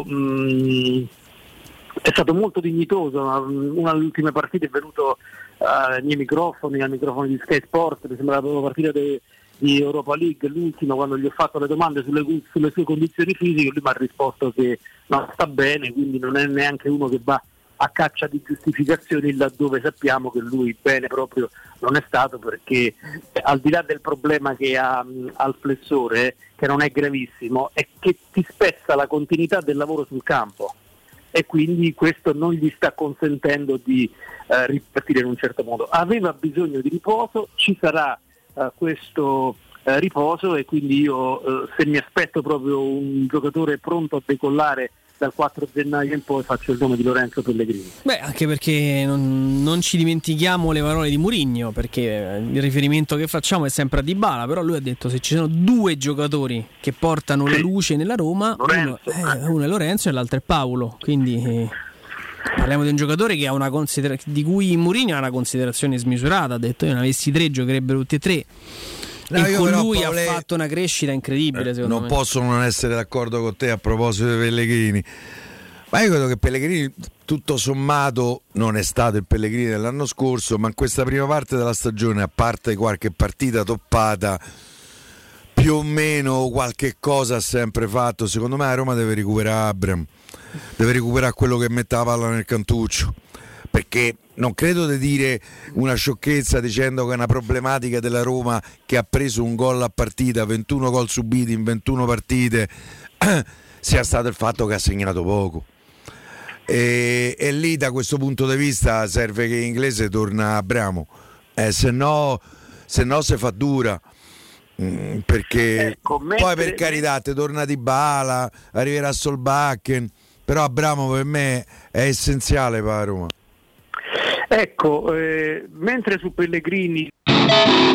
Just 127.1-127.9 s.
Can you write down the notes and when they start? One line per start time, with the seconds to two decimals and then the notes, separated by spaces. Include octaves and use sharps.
127.28 C#3 F3 A3
127.49 G#4 E5
127.66 A3 C4 E4 F#4